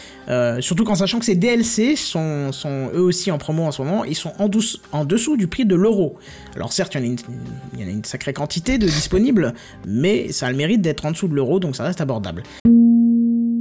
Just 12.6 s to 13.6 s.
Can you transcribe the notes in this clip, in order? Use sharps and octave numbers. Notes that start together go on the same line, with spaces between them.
A#3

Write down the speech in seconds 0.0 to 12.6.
Euh, surtout qu'en sachant que ces DLC sont, sont eux aussi en promo en ce moment, ils sont en, douce, en dessous du prix de l'euro. Alors certes, il y, en a une, il y en a une sacrée quantité de disponibles, mais ça a le mérite d'être en dessous de l'euro, donc ça reste abordable.